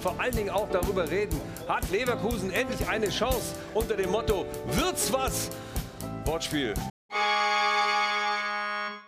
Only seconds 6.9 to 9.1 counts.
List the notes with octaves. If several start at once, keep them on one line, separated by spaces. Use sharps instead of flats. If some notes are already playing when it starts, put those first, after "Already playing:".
G#3 G#4 C#6 D6 C#7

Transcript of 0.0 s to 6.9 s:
vor allen Dingen auch darüber reden, hat Leverkusen endlich eine Chance unter dem Motto, wird's was? Wortspiel.